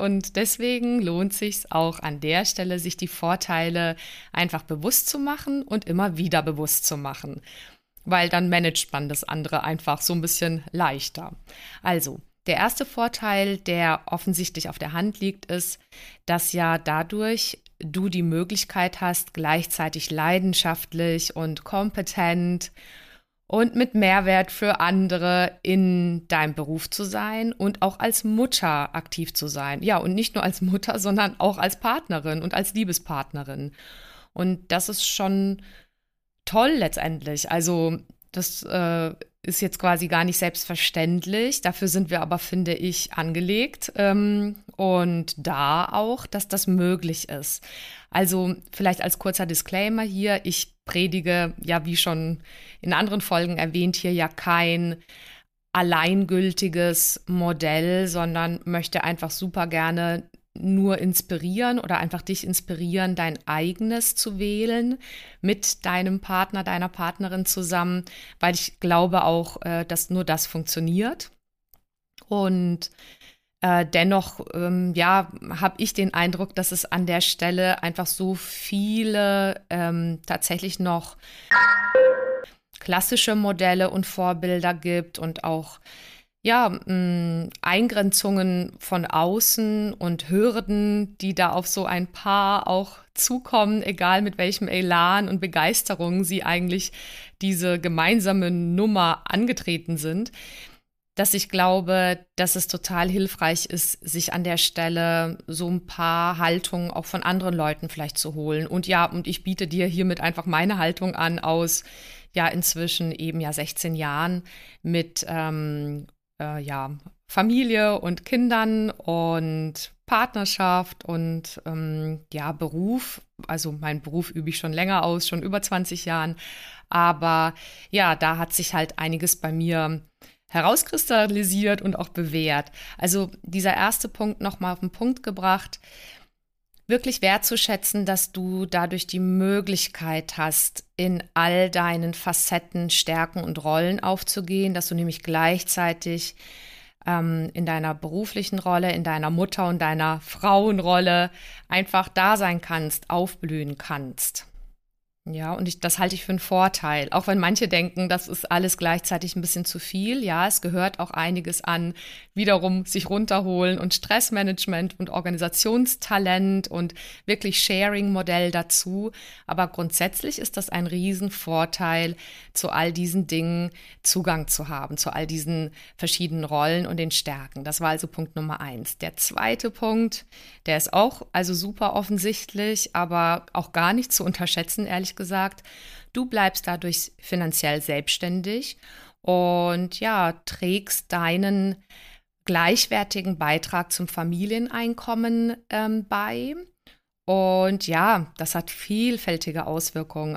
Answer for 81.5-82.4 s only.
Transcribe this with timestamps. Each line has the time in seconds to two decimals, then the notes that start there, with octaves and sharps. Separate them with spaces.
81.51 B5 F6 G#6 A#6
81.95 C5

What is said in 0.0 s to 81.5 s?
Und deswegen lohnt sich auch an der Stelle, sich die Vorteile einfach bewusst zu machen und immer wieder bewusst zu machen. Weil dann managt man das andere einfach so ein bisschen leichter. Also, der erste Vorteil, der offensichtlich auf der Hand liegt, ist, dass ja dadurch du die Möglichkeit hast, gleichzeitig leidenschaftlich und kompetent und mit Mehrwert für andere in deinem Beruf zu sein und auch als Mutter aktiv zu sein. Ja, und nicht nur als Mutter, sondern auch als Partnerin und als Liebespartnerin. Und das ist schon toll letztendlich. Also das äh, ist jetzt quasi gar nicht selbstverständlich. Dafür sind wir aber, finde ich, angelegt. Ähm, und da auch, dass das möglich ist. Also vielleicht als kurzer Disclaimer hier, ich predige ja, wie schon in anderen Folgen erwähnt, hier ja kein alleingültiges Modell, sondern möchte einfach super gerne nur inspirieren oder einfach dich inspirieren, dein eigenes zu wählen mit deinem Partner, deiner Partnerin zusammen, weil ich glaube auch, äh, dass nur das funktioniert. Und äh, dennoch, ähm, ja, habe ich den Eindruck, dass es an der Stelle einfach so viele ähm, tatsächlich noch